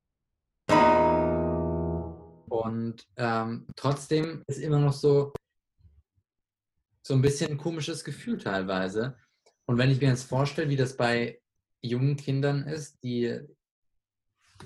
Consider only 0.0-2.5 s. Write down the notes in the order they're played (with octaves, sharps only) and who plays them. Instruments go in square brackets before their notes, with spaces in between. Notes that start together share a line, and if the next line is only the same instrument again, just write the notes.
[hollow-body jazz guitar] E2 A#2 D#4 B5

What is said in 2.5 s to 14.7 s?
Und ähm, trotzdem ist immer noch so, so ein bisschen ein komisches Gefühl teilweise. Und wenn ich mir jetzt vorstelle, wie das bei jungen Kindern ist, die